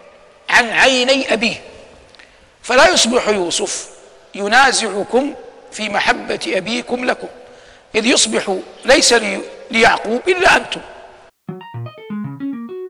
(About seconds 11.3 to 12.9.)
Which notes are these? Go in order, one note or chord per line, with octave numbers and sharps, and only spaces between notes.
F#3
A#5
A#2
D#5
A4
G#3
C#3
C#4
A#3
F#4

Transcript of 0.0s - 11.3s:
عن عيني أبيه. فلا يصبح يوسف ينازعكم في محبة أبيكم لكم. إذ يصبح ليس ليعقوب إلا أنتم.